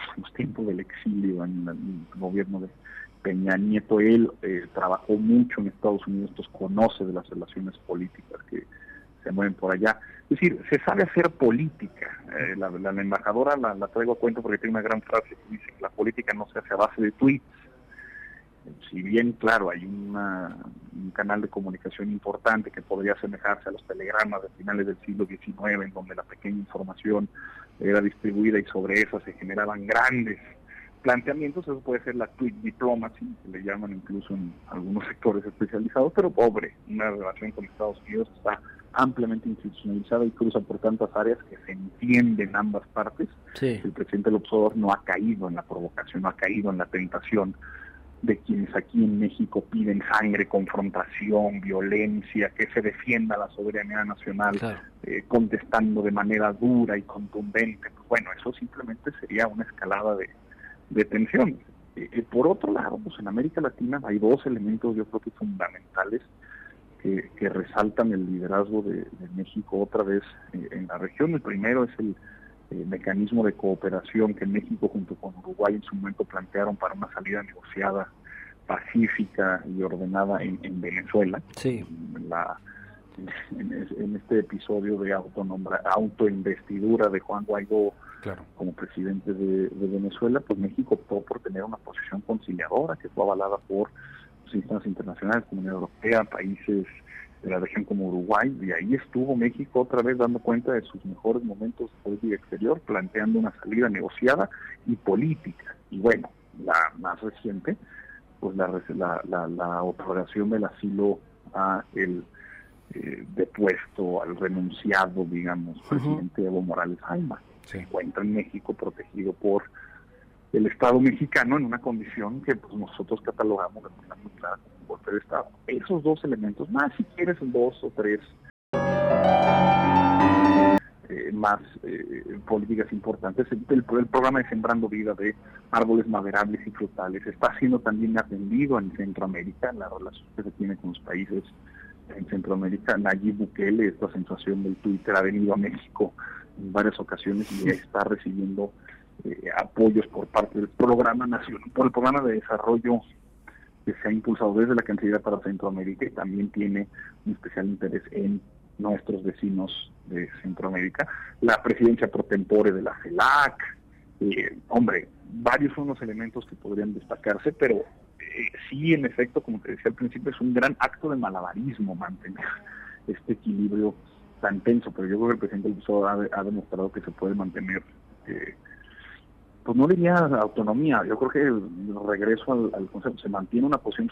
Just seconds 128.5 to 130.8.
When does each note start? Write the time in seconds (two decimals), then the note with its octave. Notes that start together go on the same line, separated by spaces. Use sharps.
128.73 F#1 C#5
128.92 D5
129.10 F#1 E5
129.24 F#5
129.28 G5
129.42 G5
129.47 F#1 A5
129.67 G5
129.71 A5
129.84 F#2
129.96 A5
130.20 G2 B5
130.45 A5
130.57 G3